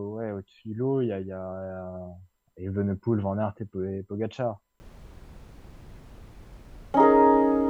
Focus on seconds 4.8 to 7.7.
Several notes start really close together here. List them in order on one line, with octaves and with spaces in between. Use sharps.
C#4 D#4 G#4 A#4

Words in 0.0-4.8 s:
ouais, au-dessus de l'eau, il y a, il y a Evenepoel, Van Aert et Pogacar,